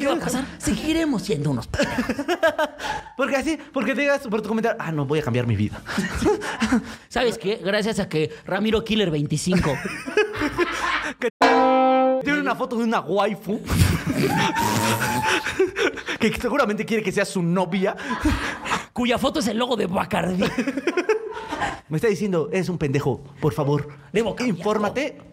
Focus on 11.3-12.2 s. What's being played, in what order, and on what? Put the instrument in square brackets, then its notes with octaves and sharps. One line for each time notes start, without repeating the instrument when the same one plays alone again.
[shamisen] D#3 E4 [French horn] C4